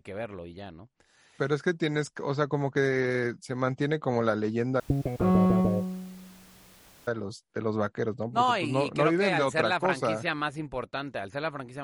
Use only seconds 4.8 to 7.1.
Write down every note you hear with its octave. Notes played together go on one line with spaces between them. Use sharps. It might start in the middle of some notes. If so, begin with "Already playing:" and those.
C#3
B2
G#2 F#3
G#2
A2
G#2